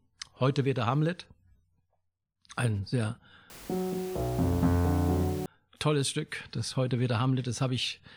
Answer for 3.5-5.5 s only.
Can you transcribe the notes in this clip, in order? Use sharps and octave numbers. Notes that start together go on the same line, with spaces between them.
F#3
F#3
B1
F2
F2
D3
F#3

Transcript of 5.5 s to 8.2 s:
tolles Stück, das heute wieder Hamlet. Das habe ich